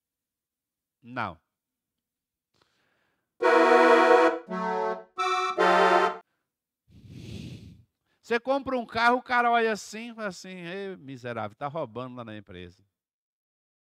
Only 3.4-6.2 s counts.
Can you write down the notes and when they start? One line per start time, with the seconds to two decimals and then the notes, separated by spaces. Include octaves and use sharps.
3.42 B3 E4 F#4 A#4 B4
4.49 F#3 A3
5.18 F#4 D6 E6
5.58 F#3 F4 G4 A4 D#5 F5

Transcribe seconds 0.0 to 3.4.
Não.